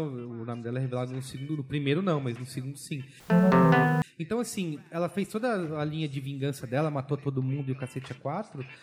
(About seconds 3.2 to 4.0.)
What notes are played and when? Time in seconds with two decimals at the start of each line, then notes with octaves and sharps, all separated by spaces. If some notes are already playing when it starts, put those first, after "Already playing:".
3.30 F3 A3
3.41 F#3
3.52 C3 F3
3.63 E3
3.72 D#3 B3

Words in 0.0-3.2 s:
O nome dela é revelado no segundo. No primeiro não, mas no segundo sim.